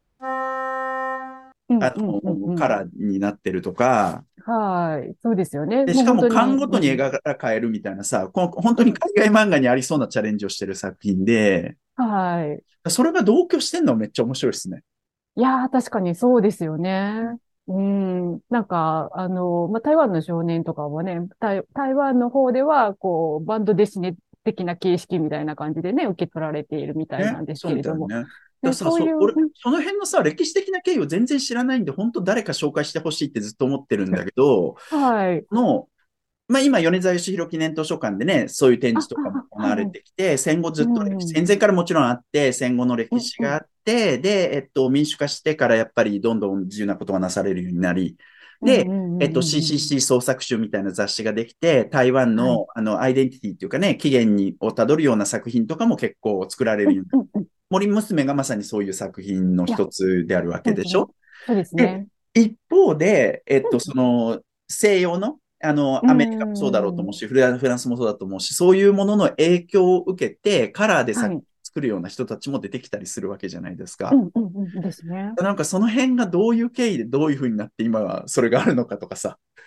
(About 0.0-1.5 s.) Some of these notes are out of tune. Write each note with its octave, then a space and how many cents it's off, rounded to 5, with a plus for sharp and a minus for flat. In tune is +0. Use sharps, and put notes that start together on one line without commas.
C4 +5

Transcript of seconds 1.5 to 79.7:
あの、うんうんうんカラーになってるとか、はい。そうですよね。で、しかもう本当巻ごとに絵が変えるみたいなさ、この本当に海外漫画にありそうなチャレンジをしてる作品で、はい。それが同居してんのはめっちゃ面白いですね。いやー、確かにそうですよね。うん。なんか、あの、まあ、台湾の少年とかはね、台、台湾の方では、こう、バンドデシネ的な形式みたいな感じでね、受け取られているみたいなんですけれども。そうだよね。ださ、そう俺その辺のさ、歴史的な経緯を全然知らないんで、本当誰か紹介してほしいってずっと思ってるんだけど、はい。の、まあ今、米沢義弘記念図書館でね、そういう展示とかも行われてきて、戦後ずっとうん。戦前からもちろんあって、戦後の歴史があって、で、えっと、民主化してからやっぱりどんどん自由なことがなされるようになり、でうんうんうんうんえっと、CCC 創作集みたいな雑誌ができて、台湾の、あの、アイデンティティっていうかね、起源に、をたどるような作品とかも結構作られるようになるうんうん森娘がまさにそういう作品の一つであるわけでしょ？そうですね。一方で、えっと、うんその、西洋の、あの、うんアメリカもそうだろうと思うし、フランフランスもそうだと思うし、そういうものの影響を受けて、カラーで作はい。作るような人たちも出てきたりするわけじゃないですかう。んうんうんですね。なんかその辺がどういう経緯でどういう風になって今はそれがあるのかとかさ、